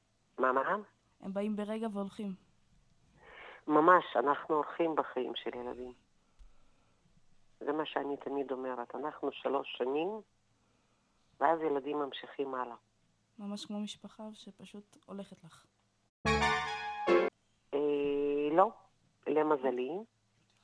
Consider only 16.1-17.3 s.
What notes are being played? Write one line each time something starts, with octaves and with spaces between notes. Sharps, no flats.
D2 A3 G#5 C#6 A#6 D7
F#5 A#5 C6 D6 A6
G#5
G3 C4 F4 A4 C5 C#5